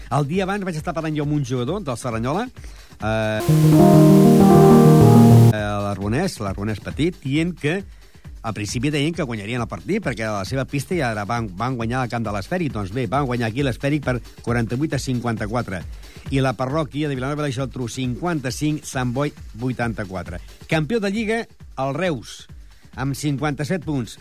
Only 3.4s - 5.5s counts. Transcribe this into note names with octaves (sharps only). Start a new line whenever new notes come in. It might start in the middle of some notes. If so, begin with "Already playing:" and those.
Already playing: F4
D#3
D#3
D#4
G3 F4
D#3
G3
A#3
G3 G4
D#3 F4
G4
A#3
D#3
A#2 G#4
A#3
A#2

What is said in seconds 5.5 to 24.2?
l'Arbonès, l'Arbonès Petit, dient que al principi deien que guanyarien el partit perquè la seva pista ja era, van, van guanyar el camp de l'Esfèric. Doncs bé, van guanyar aquí l'Esfèric per 48 a 54. I la parròquia de Vilanova de la Geltrú 55, Sant Boi 84. Campió de Lliga, el Reus, amb 57 punts.